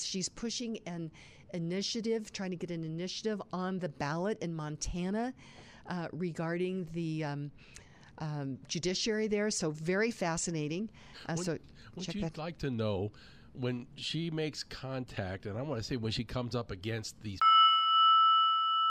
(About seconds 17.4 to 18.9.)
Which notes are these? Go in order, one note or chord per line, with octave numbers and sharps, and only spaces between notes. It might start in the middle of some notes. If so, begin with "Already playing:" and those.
E6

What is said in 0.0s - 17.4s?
She's pushing an initiative, trying to get an initiative on the ballot in Montana uh, regarding the. Um, um, judiciary there, so very fascinating. Uh, would, so, would you like to know when she makes contact, and I want to say when she comes up against these